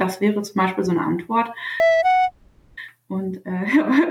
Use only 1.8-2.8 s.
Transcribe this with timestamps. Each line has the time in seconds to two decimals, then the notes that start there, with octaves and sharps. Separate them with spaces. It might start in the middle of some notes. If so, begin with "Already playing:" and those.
Already playing: E5
2.04 F#5